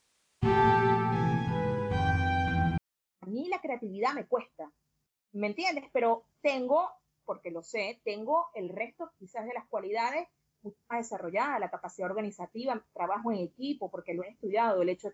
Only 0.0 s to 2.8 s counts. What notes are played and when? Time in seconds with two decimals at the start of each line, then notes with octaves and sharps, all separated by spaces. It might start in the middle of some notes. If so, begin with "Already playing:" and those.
0.42 A#2 F3 A3 G4 A4
1.12 C3 E3 G#5
1.47 G#2 B4
1.91 F2 D#3 G5
2.47 E2 G#2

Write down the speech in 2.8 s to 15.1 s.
a mí la creatividad me cuesta, ¿me entiendes? Pero tengo, porque lo sé, tengo el resto quizás de las cualidades más desarrollada, la capacidad organizativa, trabajo en equipo, porque lo he estudiado, el hecho de